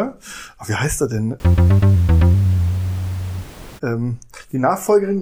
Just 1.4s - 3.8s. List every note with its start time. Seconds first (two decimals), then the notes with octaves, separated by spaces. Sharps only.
1.45 F2
1.58 F2
1.70 G2
1.82 G2
1.96 F2
2.09 E2
2.21 F2
2.34 G2
2.46 F#2
2.58 F2
2.70 F#2